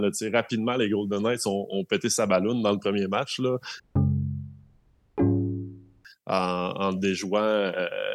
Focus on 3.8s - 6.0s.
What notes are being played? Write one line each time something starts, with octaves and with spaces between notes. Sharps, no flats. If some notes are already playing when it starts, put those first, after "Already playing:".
F#2 C#3 G#3
G#2 F#3 C#4 F4 G#4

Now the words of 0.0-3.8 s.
Là. rapidement, les Golden Knights ont, pété sa ballonne dans le premier match là,